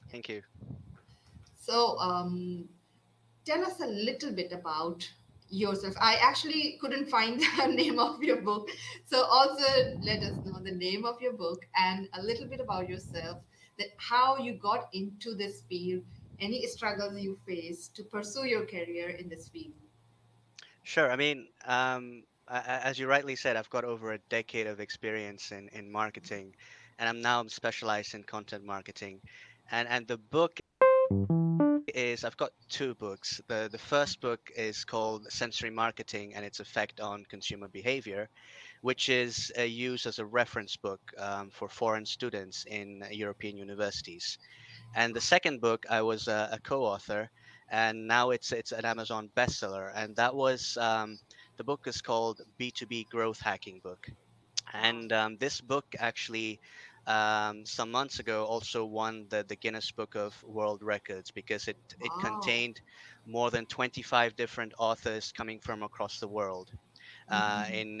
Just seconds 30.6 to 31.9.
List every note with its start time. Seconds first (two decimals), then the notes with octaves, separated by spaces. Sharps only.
30.82 C5
31.11 G2
31.30 E3
31.60 D4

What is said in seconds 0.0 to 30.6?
Thank you. So um, tell us a little bit about yourself. I actually couldn't find the name of your book. So also let us know the name of your book and a little bit about yourself, that how you got into this field, any struggles you face to pursue your career in this field. Sure. I mean, um, as you rightly said, I've got over a decade of experience in, in marketing, and I'm now specialized in content marketing and and the book